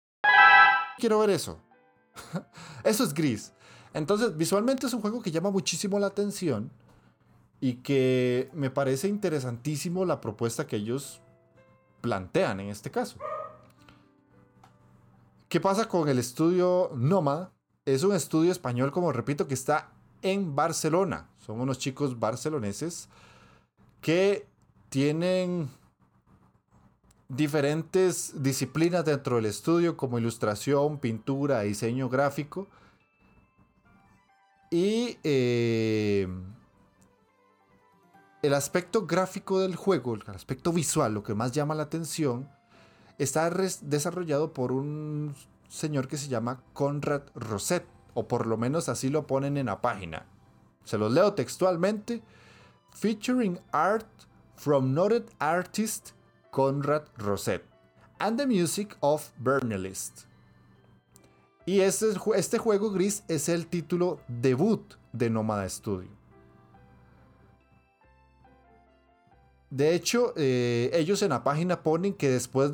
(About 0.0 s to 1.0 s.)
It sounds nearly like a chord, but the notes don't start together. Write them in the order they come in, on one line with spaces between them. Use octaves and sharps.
G#5 B5 G5 E6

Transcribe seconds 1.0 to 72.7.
quiero ver eso. eso es gris. Entonces, visualmente es un juego que llama muchísimo la atención y que me parece interesantísimo la propuesta que ellos plantean en este caso. ¿Qué pasa con el estudio Nómada? Es un estudio español, como repito, que está en Barcelona. Son unos chicos barceloneses que tienen diferentes disciplinas dentro del estudio, como ilustración, pintura, diseño gráfico. Y eh, el aspecto gráfico del juego, el aspecto visual, lo que más llama la atención, está desarrollado por un señor que se llama Conrad Roset, o por lo menos así lo ponen en la página. Se los leo textualmente. Featuring art from noted artist Conrad Roset and the music of Bernalist. Y este, este juego gris es el título debut de Nomada Studio. De hecho, eh, ellos en la página ponen que después